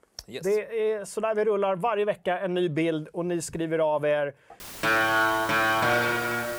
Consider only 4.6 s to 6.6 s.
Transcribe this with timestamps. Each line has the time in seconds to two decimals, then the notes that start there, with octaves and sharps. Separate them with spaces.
4.83 A2
5.49 A2
5.82 A#2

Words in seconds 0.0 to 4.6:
Yes. Det är sådär vi rullar varje vecka, en ny bild och ni skriver av er